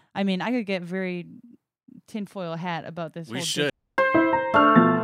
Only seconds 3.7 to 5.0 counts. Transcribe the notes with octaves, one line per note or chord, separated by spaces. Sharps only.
C5
E4
A#5
A3 D4 F6
B2 F3 A6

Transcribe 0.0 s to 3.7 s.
I mean, I could get very tinfoil hat about this We whole should.